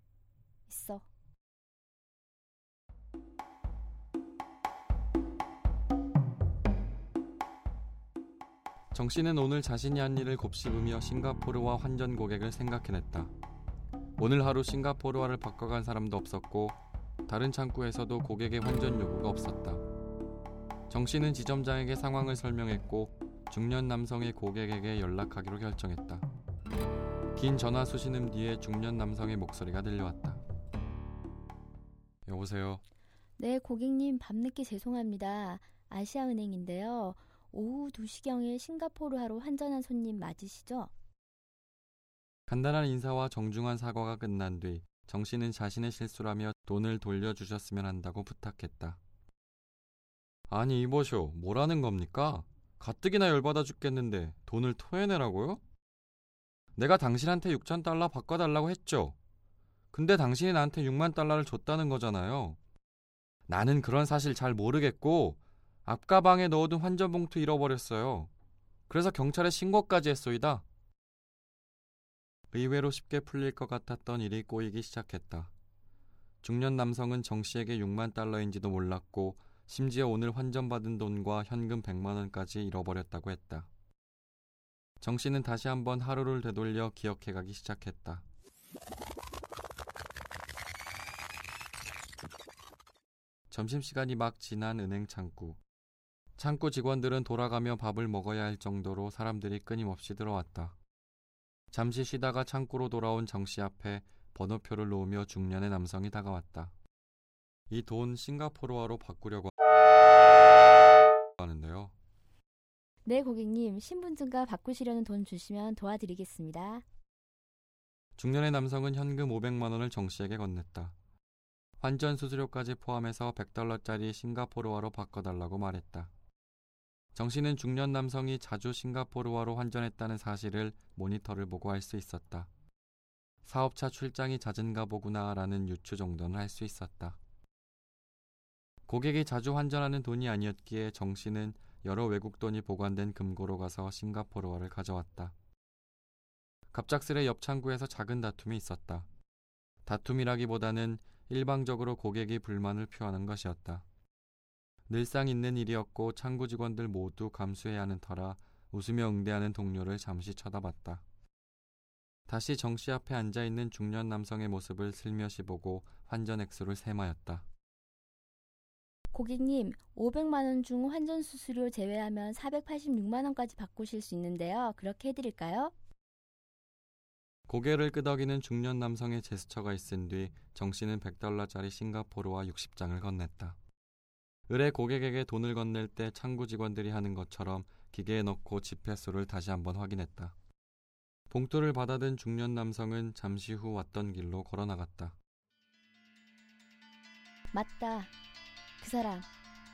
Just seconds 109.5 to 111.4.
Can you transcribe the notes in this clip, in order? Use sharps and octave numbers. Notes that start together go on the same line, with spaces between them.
A4 D#5 F#5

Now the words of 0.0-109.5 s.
있어. 정 씨는 오늘 자신이 한 일을 곱씹으며 싱가포르와 환전 고객을 생각해냈다. 오늘 하루 싱가포르화를 바꿔간 사람도 없었고 다른 창구에서도 고객의 환전 요구가 없었다. 정 씨는 지점장에게 상황을 설명했고 중년 남성의 고객에게 연락하기로 결정했다. 긴 전화 수신음 뒤에 중년 남성의 목소리가 들려왔다. 여보세요. 네, 고객님 밤늦게 죄송합니다. 아시아은행인데요. 오후 2시경에 싱가포르하로 환전한 손님 맞으시죠? 간단한 인사와 정중한 사과가 끝난 뒤정 씨는 자신의 실수라며 돈을 돌려주셨으면 한다고 부탁했다. 아니 이보쇼 뭐라는 겁니까? 가뜩이나 열받아 죽겠는데 돈을 토해내라고요? 내가 당신한테 6천 달러 바꿔달라고 했죠. 근데 당신이 나한테 6만 달러를 줬다는 거잖아요. 나는 그런 사실 잘 모르겠고 앞가방에 넣어둔 환전봉투 잃어버렸어요. 그래서 경찰에 신고까지 했소이다. 의외로 쉽게 풀릴 것 같았던 일이 꼬이기 시작했다. 중년 남성은 정 씨에게 6만 달러인지도 몰랐고 심지어 오늘 환전받은 돈과 현금 100만 원까지 잃어버렸다고 했다. 정 씨는 다시 한번 하루를 되돌려 기억해가기 시작했다. 점심시간이 막 지난 은행 창구. 창구 직원들은 돌아가며 밥을 먹어야 할 정도로 사람들이 끊임없이 들어왔다. 잠시 쉬다가 창구로 돌아온 정씨 앞에 번호표를 놓으며 중년의 남성이 다가왔다. 이돈 싱가포르화로 바꾸려고